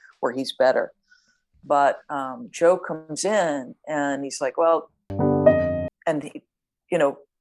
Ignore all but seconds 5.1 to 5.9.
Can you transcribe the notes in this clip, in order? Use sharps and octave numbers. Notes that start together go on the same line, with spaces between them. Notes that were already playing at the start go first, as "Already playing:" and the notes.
Already playing: G2
D3 G3 B3 D4
F2 D#5